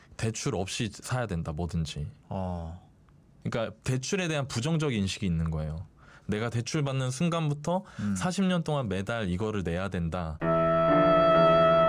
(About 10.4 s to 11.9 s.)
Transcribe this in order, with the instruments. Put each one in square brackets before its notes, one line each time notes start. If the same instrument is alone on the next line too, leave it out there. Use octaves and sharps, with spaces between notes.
[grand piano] E2 [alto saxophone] E5
[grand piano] D3 F3
E2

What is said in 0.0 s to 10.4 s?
대출 없이 사야 된다, 뭐든지. 어, 그러니까 대출에 대한 부정적 인식이 있는 거예요. 내가 대출 받는 순간부터 40년 동안 매달 이거를 내야 된다.